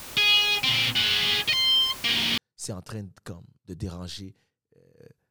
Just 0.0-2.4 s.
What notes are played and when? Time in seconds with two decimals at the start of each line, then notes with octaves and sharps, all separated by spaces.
0.17 G#4
0.64 A#2 C4
0.96 G#4 F#5
1.49 D#5 C6
2.05 G2 A#3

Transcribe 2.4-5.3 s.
c'est en train de, comme, de déranger euh,